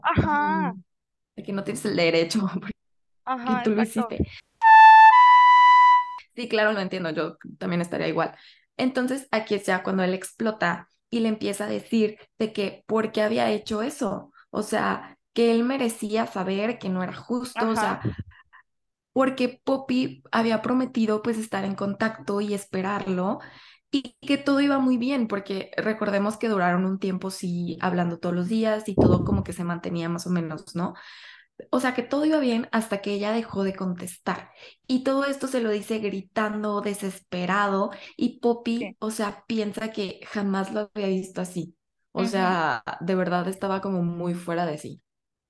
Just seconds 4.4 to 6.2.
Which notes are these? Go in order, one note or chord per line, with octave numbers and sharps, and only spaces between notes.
A5
B5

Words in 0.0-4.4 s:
ajá, Ujú. De que no tienes el derecho, ajá, tú lo hiciste.